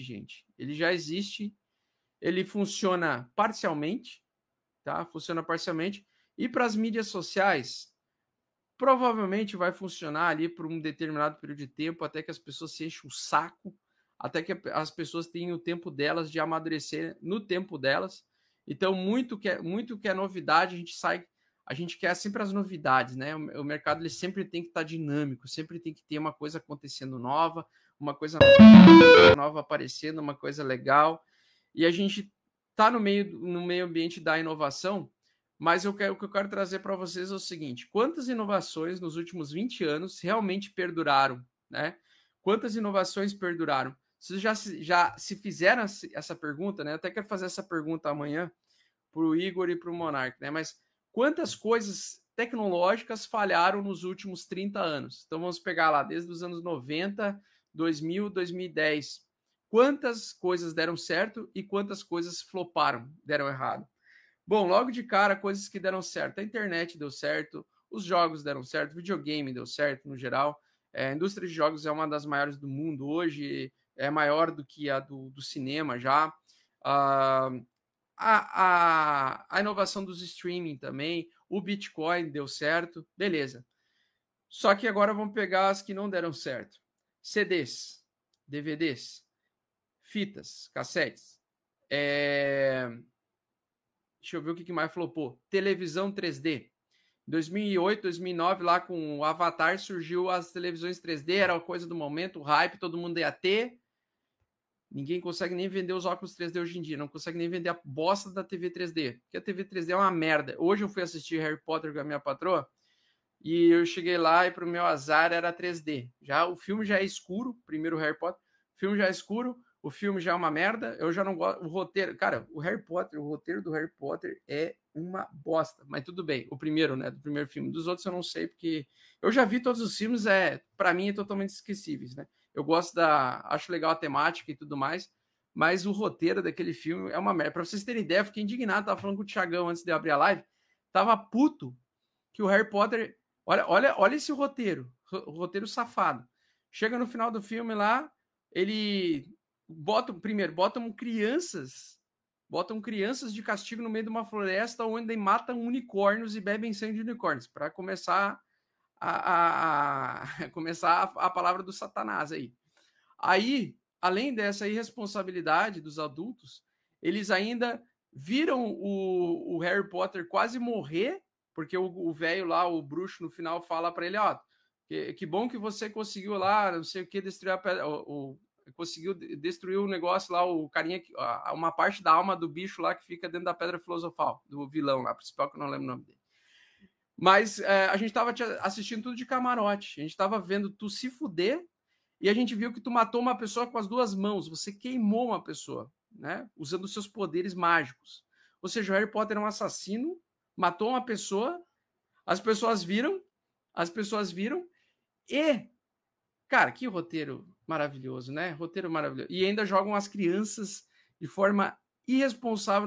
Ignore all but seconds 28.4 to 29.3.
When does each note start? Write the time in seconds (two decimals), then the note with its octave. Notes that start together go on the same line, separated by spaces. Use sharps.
28.41 C#5
28.60 A3
28.74 F#3 F5
28.87 E4
29.01 B4
29.14 A4 C5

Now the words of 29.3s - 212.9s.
nova aparecendo, uma coisa legal. E a gente está no meio, no meio ambiente da inovação, mas eu quero, o que eu quero trazer para vocês é o seguinte: quantas inovações nos últimos 20 anos realmente perduraram, né? Quantas inovações perduraram? Vocês já, já se fizeram essa pergunta, né? Eu até quero fazer essa pergunta amanhã para o Igor e para o Monark, né? Mas quantas coisas tecnológicas falharam nos últimos 30 anos? Então vamos pegar lá desde os anos 90, 2000, 2010. Quantas coisas deram certo e quantas coisas floparam, deram errado? Bom, logo de cara, coisas que deram certo. A internet deu certo, os jogos deram certo, videogame deu certo no geral. É, a indústria de jogos é uma das maiores do mundo hoje, é maior do que a do, do cinema já. Uh, a, a, a inovação dos streaming também, o Bitcoin deu certo, beleza. Só que agora vamos pegar as que não deram certo: CDs, DVDs, fitas, cassetes. É... Deixa eu ver o que mais flopou. Televisão 3D. 2008, 2009, lá com o Avatar, surgiu as televisões 3D, era a coisa do momento, o hype, todo mundo ia ter. Ninguém consegue nem vender os óculos 3D hoje em dia, não consegue nem vender a bosta da TV 3D, porque a TV 3D é uma merda. Hoje eu fui assistir Harry Potter com a minha patroa e eu cheguei lá e para o meu azar era 3D. Já o filme já é escuro, primeiro Harry Potter, o filme já é escuro, o filme já é uma merda. Eu já não gosto, o roteiro, cara, o Harry Potter, o roteiro do Harry Potter é uma bosta, mas tudo bem. O primeiro, né, do primeiro filme, dos outros eu não sei porque eu já vi todos os filmes, é, para mim é totalmente esquecíveis, né? Eu gosto da. Acho legal a temática e tudo mais. Mas o roteiro daquele filme é uma merda. Pra vocês terem ideia, eu fiquei indignado. Tava falando com o Thiagão antes de abrir a live. Tava puto que o Harry Potter. Olha, olha, olha esse roteiro. Roteiro safado. Chega no final do filme lá, ele bota primeiro, botam crianças, botam crianças de castigo no meio de uma floresta onde matam unicórnios e bebem sangue de unicórnios para começar a, a, a começar a, a palavra do Satanás aí. Aí, além dessa irresponsabilidade dos adultos, eles ainda viram o, o Harry Potter quase morrer, porque o velho lá, o bruxo, no final fala para ele: Ó, que, que, bom que você conseguiu lá, não sei o que, destruir a pedra, o, conseguiu destruir o negócio lá, o carinha, uma parte da alma do bicho lá que fica dentro da pedra filosofal, do vilão lá, principal, que eu não lembro o nome dele. Mas é, a gente estava assistindo tudo de camarote. A gente estava vendo tu se fuder e a gente viu que tu matou uma pessoa com as duas mãos. Você queimou uma pessoa, né? Usando seus poderes mágicos. Ou seja, o Harry Potter é um assassino, matou uma pessoa, as pessoas viram, as pessoas viram e, cara, que roteiro maravilhoso, né? Roteiro maravilhoso. E ainda jogam as crianças de forma irresponsável